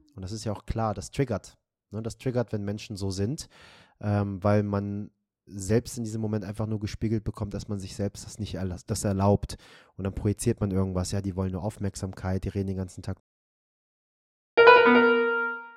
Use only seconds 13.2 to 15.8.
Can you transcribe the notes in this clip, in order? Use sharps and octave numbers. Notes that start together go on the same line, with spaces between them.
A#4
B4
A#4
B3
A#4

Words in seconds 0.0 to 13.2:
Und das ist ja auch klar, das triggert. Ne? Das triggert, wenn Menschen so sind, ähm, weil man selbst in diesem Moment einfach nur gespiegelt bekommt, dass man sich selbst das nicht erla das erlaubt. Und dann projiziert man irgendwas, ja, die wollen nur Aufmerksamkeit, die reden den ganzen Tag